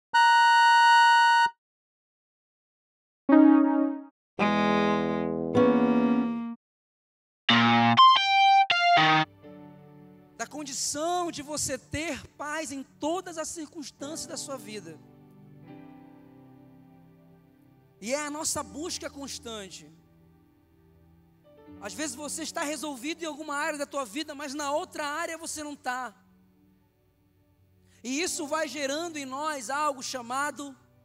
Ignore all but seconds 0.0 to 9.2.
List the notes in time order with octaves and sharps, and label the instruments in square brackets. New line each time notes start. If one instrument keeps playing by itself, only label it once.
[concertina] A#5 F#6
[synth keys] C#4 D#4
[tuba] E2 [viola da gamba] G#3
[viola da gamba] A#3 [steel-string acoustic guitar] B3 C#4
[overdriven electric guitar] A#2
C6
G5
F5
D#3